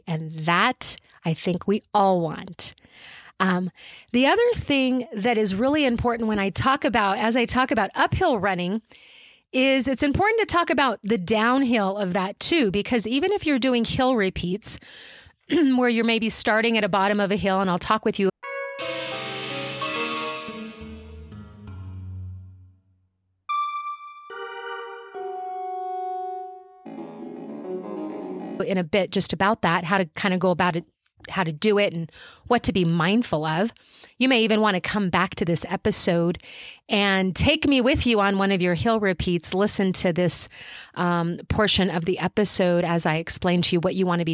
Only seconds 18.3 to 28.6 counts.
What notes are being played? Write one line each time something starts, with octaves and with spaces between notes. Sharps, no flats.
B4 C#5
C2 D#4 E4 C5 C#5
A3 G4
C#4
G3 D#4 C#6 E7
A#3 G#4 F5 D#6
A3
D#2
G#2
F#2
D6
G4 A#4 F#6
F#4 G4
A1
E2
F1
A1
D2
F#3
G#2
D#3
G1
F#2
A1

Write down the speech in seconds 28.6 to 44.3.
in a bit just about that, how to kind of go about it how to do it and what to be mindful of. You may even want to come back to this episode and take me with you on one of your hill repeats. Listen to this um, portion of the episode as I explain to you what you want to be